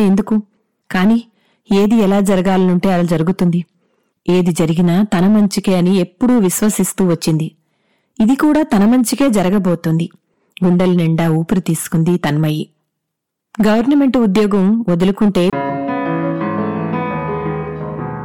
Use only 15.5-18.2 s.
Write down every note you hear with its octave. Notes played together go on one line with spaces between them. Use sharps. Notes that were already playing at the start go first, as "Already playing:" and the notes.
C#3
C#3
B3
E3
C#4
G#2
A3
E3
B3
D#2
G#3
D#3
G#3
F#1
B2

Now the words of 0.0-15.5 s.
ఎందుకు? కాని ఏది ఎలా జరగాలనుంటే అలా జరుగుతుంది. ఏది జరిగినా తన మంచికే అని ఎప్పుడూ విశ్వసిస్తూ వచ్చింది. ఇది కూడా తన మంచికే జరగబోతుంది. గుండెల నిండా ఊపిరి తీసుకుంది తన్మయి. గవర్నమెంట్ ఉద్యోగం వదులుకుంటే